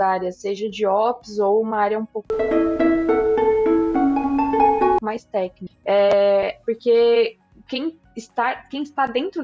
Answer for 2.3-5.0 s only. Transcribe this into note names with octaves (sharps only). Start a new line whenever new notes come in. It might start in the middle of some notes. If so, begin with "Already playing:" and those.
Already playing: A4
E5
E4 D#5
E4 E5
A4 F#5
A4
E4
C#4 F#5
G#5
C#4
A5
A4
G#5
F#4 G#5